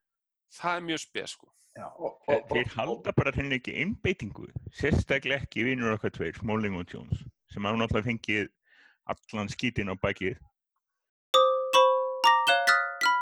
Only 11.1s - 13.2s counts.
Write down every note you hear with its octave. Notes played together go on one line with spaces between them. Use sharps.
C5 D6 D#6
C5 B5 C#6 E7
A#5 D6 A#6
C#5 F5 F#6 E7 G7
D#6 F6 F#6 A6 B6
B5 F6 B6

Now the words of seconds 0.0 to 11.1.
það er mjög spes sko. Já, og, Þeir, og, þeir halda bara henni ekki einbeitingu, sérstaklega ekki vinnur okkar tveir, Smalling og Jones, sem hafa náttúrulega fengið allan skítin á bakið